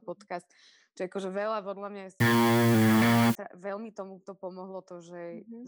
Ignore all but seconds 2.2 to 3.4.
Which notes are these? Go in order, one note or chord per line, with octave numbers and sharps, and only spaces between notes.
A#2
A2
A#2